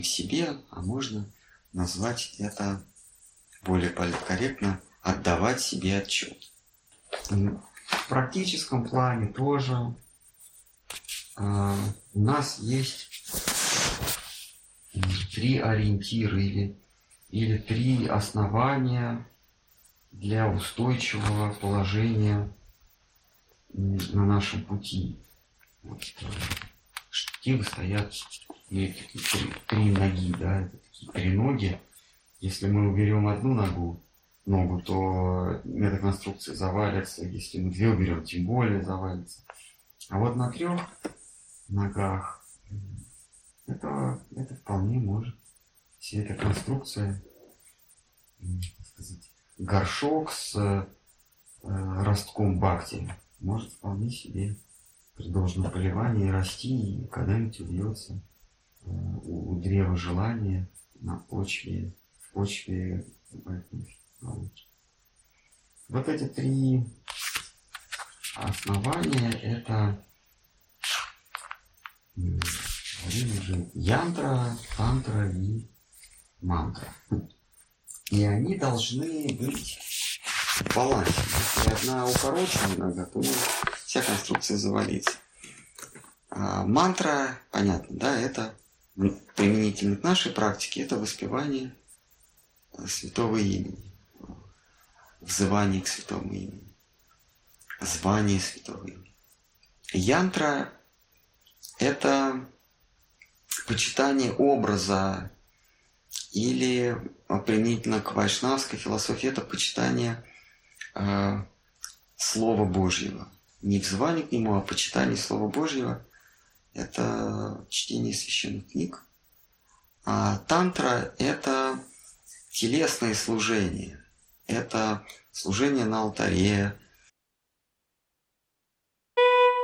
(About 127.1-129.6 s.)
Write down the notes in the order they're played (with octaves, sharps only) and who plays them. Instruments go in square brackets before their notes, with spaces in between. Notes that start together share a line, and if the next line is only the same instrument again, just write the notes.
[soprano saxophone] B4